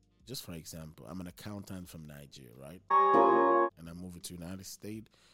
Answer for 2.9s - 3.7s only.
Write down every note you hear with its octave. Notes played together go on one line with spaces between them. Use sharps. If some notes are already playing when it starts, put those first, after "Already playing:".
Already playing: G3 G#5 A#5 C#6 D#6
A#3 C#4 F4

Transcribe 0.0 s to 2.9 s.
Just for example, I'm an accountant from Nigeria, right?